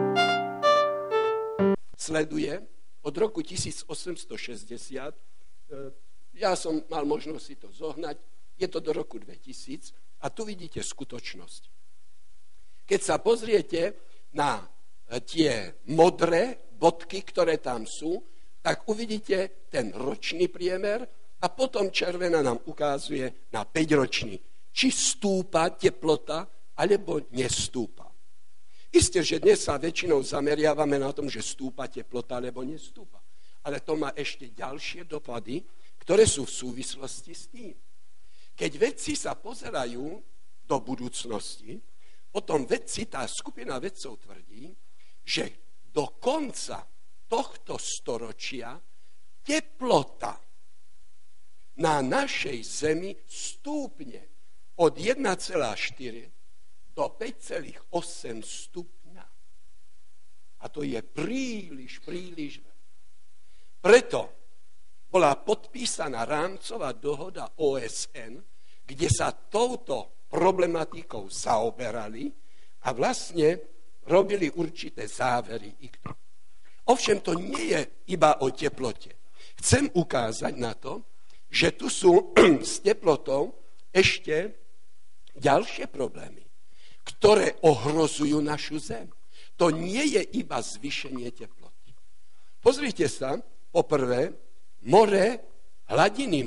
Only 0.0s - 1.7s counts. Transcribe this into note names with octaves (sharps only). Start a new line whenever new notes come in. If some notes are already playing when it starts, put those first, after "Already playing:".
Already playing: C3 G3 D4 G4
F5
D5
A4
G3